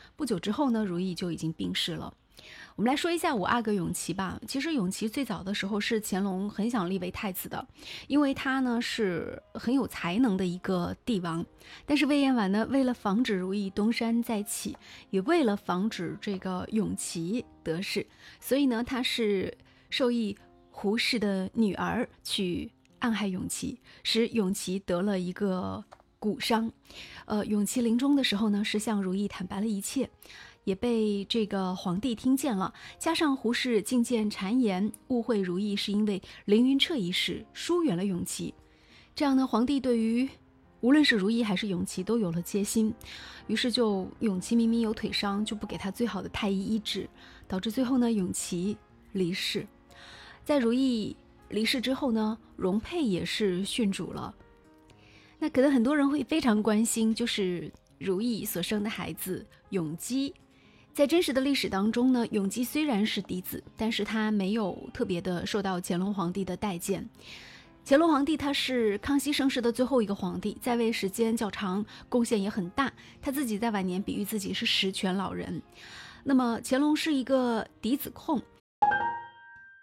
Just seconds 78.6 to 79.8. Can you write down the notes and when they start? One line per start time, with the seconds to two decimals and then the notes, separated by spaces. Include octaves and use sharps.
78.82 G#5
78.91 G6
79.00 A#5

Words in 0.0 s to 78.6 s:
不久之后呢，如意就已经病逝了。我们来说一下五阿哥永琪吧。其实永琪最早的时候是乾隆很想立为太子的，因为他呢是很有才能的一个帝王。但是魏延婉呢，为了防止如意东山再起，也为了防止这个永琪得势，所以呢，他是授意胡氏的女儿去暗害永琪，使永琪得了一个骨伤。呃，永琪临终的时候呢，是向如意坦白了一切。也被这个皇帝听见了，加上胡氏进谏谗言，误会如意是因为凌云彻一事疏远了永琪，这样呢，皇帝对于无论是如意还是永琪都有了戒心，于是就永琪明明有腿伤，就不给他最好的太医医治，导致最后呢，永琪离世。在如意离世之后呢，容佩也是殉主了。那可能很多人会非常关心，就是如意所生的孩子永基。在真实的历史当中呢，永基虽然是嫡子，但是他没有特别的受到乾隆皇帝的待见。乾隆皇帝他是康熙盛世的最后一个皇帝，在位时间较长，贡献也很大。他自己在晚年比喻自己是十全老人。那么乾隆是一个嫡子控，